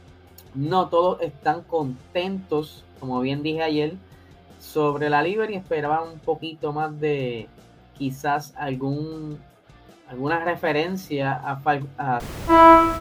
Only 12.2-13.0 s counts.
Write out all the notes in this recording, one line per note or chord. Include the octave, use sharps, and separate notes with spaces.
E4